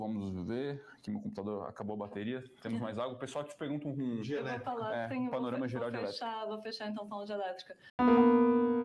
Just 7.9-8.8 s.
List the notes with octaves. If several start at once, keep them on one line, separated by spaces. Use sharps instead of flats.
B3
A#3
B3